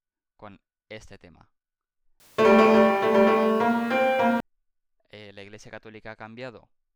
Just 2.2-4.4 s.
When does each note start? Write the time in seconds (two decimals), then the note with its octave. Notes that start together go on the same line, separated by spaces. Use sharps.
2.38 A3
2.45 G3
2.58 A3
2.74 G3
3.02 A3
3.14 G3
3.27 A3
3.60 A#3
3.90 C4
4.19 A#3